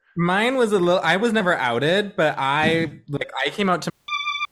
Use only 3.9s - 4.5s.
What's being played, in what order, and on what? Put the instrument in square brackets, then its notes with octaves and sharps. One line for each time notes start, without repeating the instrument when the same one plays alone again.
[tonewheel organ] D6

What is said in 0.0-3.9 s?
mine was a little i was never outed but i like i came out to